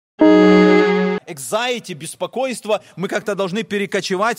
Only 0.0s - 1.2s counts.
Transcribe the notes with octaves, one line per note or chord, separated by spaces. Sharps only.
F#3 D#4 G#4